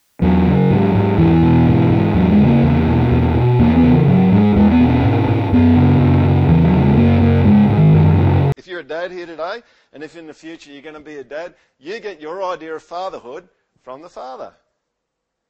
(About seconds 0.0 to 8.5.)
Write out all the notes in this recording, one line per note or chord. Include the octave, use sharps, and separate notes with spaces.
E2 F#3
C#3
G#2
G#2
E2 E3
B2
G#2
G#2
E2 F#3
G#3
C#3
A#3
E2
B2
E2
B2
E2 A#3
B3
C#3
E3
G#2 F#3
G#2 G#3
E2 G#3
B3
B2
C#4
G#2
G#2
F#2 B3
C#3
F#2
C#3
E2 E3
F#3
C#3
G#3
F#2 A#3
C#3 A#3
G#2 G#3
G#2
D#3
F#2
C#3